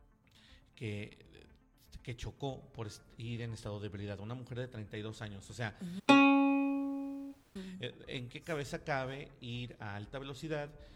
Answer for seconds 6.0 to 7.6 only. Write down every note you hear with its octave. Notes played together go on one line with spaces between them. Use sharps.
C#4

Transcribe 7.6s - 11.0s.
eh, ¿en qué cabeza cabe ir a alta velocidad,